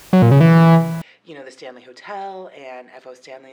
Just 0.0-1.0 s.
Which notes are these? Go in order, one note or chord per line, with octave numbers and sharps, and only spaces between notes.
F#3
A#2
C#3
E3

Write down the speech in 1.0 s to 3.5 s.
you know, the Stanley Hotel and F.O. Stanley